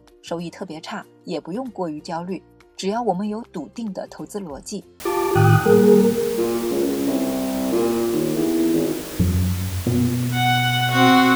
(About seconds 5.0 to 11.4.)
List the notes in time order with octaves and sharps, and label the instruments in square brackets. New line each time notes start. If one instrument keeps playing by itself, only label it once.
[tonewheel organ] F4 G4 A5 D6
A2 D#3 G5 D#6 F#6
G3 A#3 G#4 A#4
[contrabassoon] A#2
C#2
C#2
C2
A#2
D#2
E2
G#1
[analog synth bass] F#2
B2
[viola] F#5
C4 F#4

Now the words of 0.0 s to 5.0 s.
收益特别差，也不用过于焦虑。只要我们有笃定的投资逻辑，